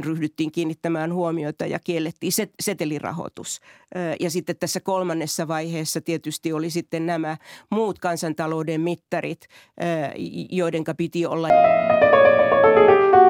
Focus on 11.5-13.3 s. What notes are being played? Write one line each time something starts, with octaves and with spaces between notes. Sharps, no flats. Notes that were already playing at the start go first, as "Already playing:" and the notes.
Already playing: D#5 F5
E5
D#5
D5
C#5
D5
D5
C#5
A4
G#4
G4
F#4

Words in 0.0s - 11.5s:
ryhdyttiin kiinnittämään huomiota ja kiellettiin set, setelirahoitus. Ja sitten tässä kolmannessa vaiheessa tietysti oli sitten nämä muut kansantalouden mittarit, joiden piti olla